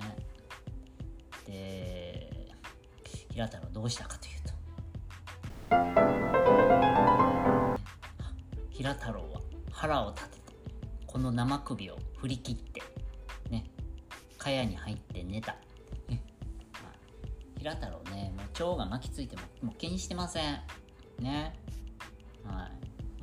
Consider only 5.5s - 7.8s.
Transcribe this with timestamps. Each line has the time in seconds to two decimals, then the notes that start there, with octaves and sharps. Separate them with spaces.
5.71 F2 F5
5.96 C3 G#3 B3 D4 E5
6.21 F2
6.34 C5
6.46 C3 G#3 B3 D4 B4
6.58 C5
6.70 F2 F5
6.82 G#5
6.95 C3 G#3 B3 D4 A5
7.07 B5
7.19 F2 C6
7.45 C3 G#3 B3 D4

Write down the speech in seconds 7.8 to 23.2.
平太郎は腹をの生首を振り切ってね茅に入って寝た、ね。まあ、平太郎ねもう蝶が巻きついてももう気にしてません。ね。はい。